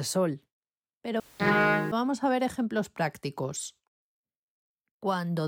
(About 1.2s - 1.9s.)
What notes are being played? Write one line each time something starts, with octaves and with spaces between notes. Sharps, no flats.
D#3 F#3 G#3